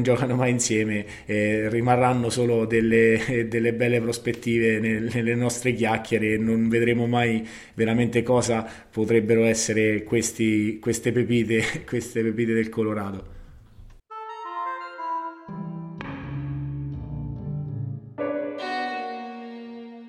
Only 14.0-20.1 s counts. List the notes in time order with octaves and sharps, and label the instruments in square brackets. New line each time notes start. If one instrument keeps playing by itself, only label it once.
[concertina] A4
A#5
F4
C5
F6
E4
[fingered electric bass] E3 G3
F#1 C#3 C#4
C#2 C#3 D4
B1 F2 A#2 D3
D3 G3
A2 C#3
[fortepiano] D4 B4 C#5
[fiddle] B3 F#4
A#3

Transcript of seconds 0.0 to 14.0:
giocano mai insieme, eh, rimarranno solo delle, delle belle prospettive nel, nelle nostre chiacchiere e non vedremo mai veramente cosa potrebbero essere questi, queste, pepite, queste pepite del Colorado.